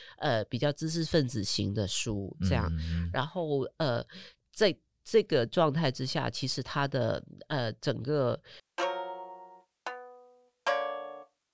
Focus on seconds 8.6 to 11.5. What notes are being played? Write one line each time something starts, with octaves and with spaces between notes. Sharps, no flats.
F3 F#3 A#4 C#5
B3
D3 A#3 C#5 D5